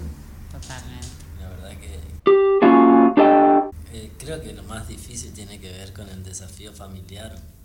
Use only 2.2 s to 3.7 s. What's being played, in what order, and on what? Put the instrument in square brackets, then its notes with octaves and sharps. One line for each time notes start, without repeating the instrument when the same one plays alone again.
[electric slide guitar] G4
A#3 C#4 F4 F#4 G#4
D4 G4 A4 D#5 G5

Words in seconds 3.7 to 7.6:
eh, creo que lo más difícil tiene que ver con el desafío familiar.